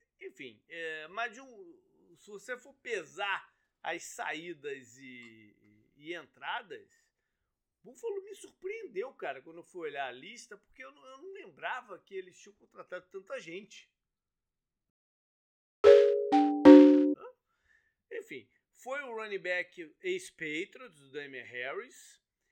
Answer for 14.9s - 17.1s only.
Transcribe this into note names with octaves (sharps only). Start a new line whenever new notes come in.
G#4 A#4 C#5
D4 G5
D4 F#4 C5